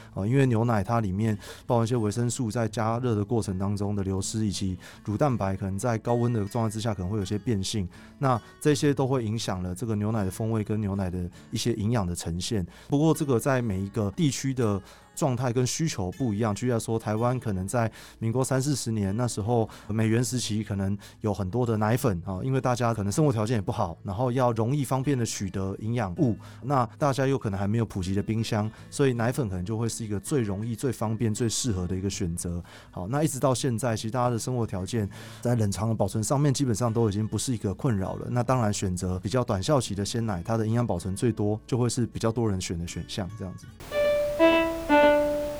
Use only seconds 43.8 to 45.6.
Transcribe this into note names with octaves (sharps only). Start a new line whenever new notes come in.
D5
E4
D4